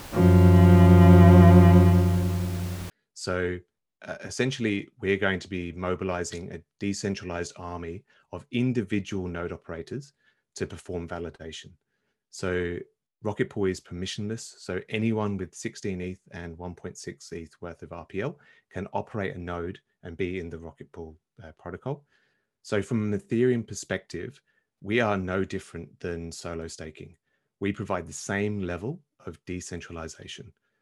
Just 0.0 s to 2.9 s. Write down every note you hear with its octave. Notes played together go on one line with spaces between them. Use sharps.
F#2 F3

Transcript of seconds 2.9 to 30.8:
So uh, essentially, we're going to be mobilizing a decentralized army of individual node operators to perform validation. So Rocket Pool is permissionless. So anyone with 16 ETH and 1.6 ETH worth of RPL can operate a node and be in the Rocket Pool uh, protocol. So from an Ethereum perspective, we are no different than solo staking. We provide the same level of decentralization.